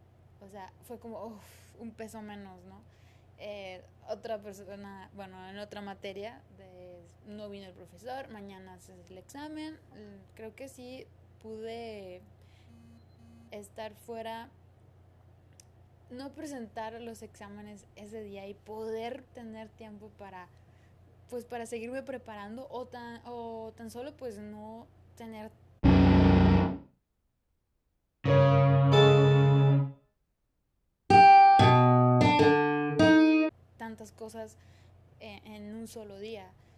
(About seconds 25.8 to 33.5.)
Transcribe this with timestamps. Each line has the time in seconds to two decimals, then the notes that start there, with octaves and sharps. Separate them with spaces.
25.84 C2 F#2 C#4
28.26 G2 C#3 A#4 C#5
28.92 G#3 A4 A5
31.10 G4
31.59 B2
32.21 D4
32.39 D3
32.99 D#4